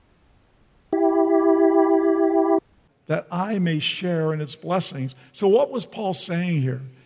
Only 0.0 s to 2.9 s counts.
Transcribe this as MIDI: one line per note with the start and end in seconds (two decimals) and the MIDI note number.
0.93 2.58 64
0.93 2.58 67